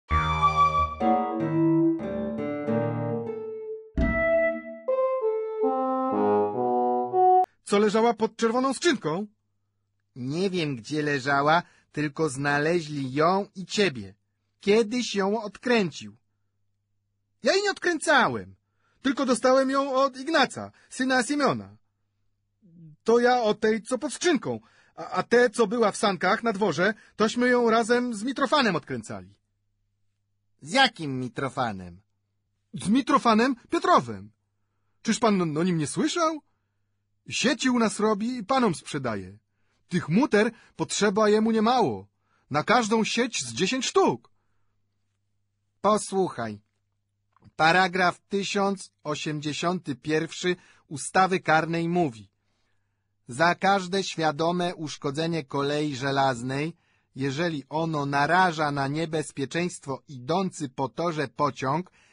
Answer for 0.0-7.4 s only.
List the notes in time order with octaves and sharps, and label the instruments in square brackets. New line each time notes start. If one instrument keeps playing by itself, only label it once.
[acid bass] D#2 [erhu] D6
[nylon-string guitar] A#3 E4 G#4 C#5 D5 F#5
D#3 E4
D2 G3
D3
A#2 D3 D#3 A#3
A4
[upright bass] A#3 D#4 [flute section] E5
[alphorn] C5
A4
C4
G#2
B2
F#4